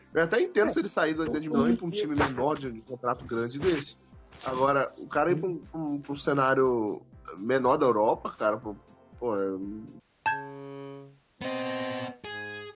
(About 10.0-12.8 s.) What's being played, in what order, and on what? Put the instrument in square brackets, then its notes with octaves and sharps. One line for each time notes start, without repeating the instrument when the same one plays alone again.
[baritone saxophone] C#3 [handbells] A5 G6 G#6
[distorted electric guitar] B3 D#5 [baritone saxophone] C4
[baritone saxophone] G#2 [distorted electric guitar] G#4